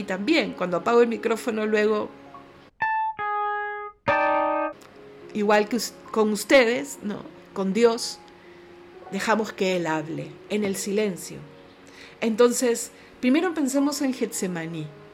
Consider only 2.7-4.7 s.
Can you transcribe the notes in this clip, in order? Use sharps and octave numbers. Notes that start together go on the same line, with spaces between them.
A5
G#4
D#4 D5 G5 A5